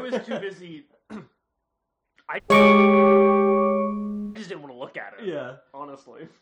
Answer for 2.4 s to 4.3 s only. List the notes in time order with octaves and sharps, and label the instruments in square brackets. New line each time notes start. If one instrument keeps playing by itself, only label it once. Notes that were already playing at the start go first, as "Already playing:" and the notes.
[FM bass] G#3 [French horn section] G4 [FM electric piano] C#5 C#6 D6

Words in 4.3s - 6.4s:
just didn't want to look at it. Yeah. honestly.